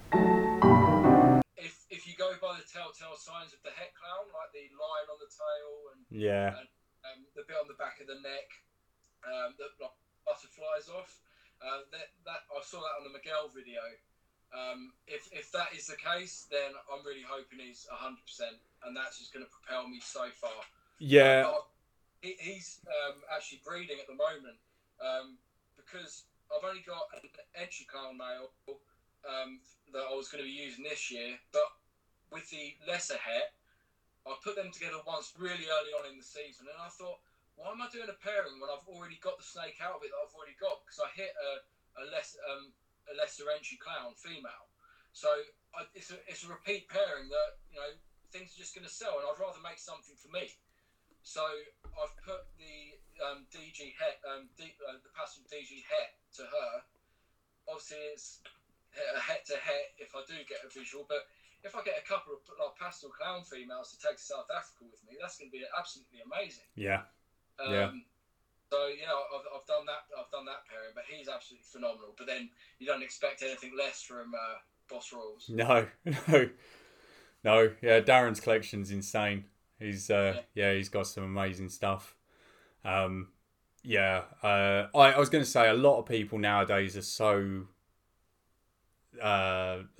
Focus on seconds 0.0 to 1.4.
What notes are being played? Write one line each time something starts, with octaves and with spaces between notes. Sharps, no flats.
F#3 A3 A5 A#6
B1 G2 G4 B5
D#3
C3 C4 D4 D#4 F#4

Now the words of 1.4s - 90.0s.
if if you go by the telltale signs of the het clown, like the line on the tail and Yeah. um, the bit on the back of the neck um, that like, butterflies off, uh, that, that I saw that on the Miguel video. Um, if, if that is the case, then I'm really hoping he's 100%, and that's just going to propel me so far. Yeah. He, he's um, actually breeding at the moment um, because I've only got an Enchi clown male um, that I was going to be using this year, but with the lesser het, I put them together once really early on in the season, and I thought, why am I doing a pairing when I've already got the snake out of it that I've already got? Because I hit a, a less um, a lesser Enchi clown female, so I, it's a it's a repeat pairing that you know things are just going to sell, and I'd rather make something for me. So I've put the um, DG het, um, D, uh, the pastel DG het to her. Obviously, it's a het to het if I do get a visual, but if I get a couple of like pastel clown females to take to South Africa with me, that's going to be absolutely amazing. Yeah. Um, Yeah. So you know, I've, I've done that. I've done that pairing, but he's absolutely phenomenal. But then you don't expect anything less from uh, Boss Royals. No. No. No. Yeah. Darren's collection's insane. He's uh yeah, he's got some amazing stuff. Um yeah, uh, I, I was going to say a lot of people nowadays are so uh,